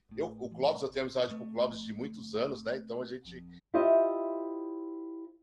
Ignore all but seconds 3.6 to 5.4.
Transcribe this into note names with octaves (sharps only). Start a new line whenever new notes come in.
E4 F4 G4 C5 D#5 E5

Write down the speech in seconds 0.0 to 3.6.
Eu, o Clóvis, eu tenho amizade com o Clóvis de muitos anos, né? Então a gente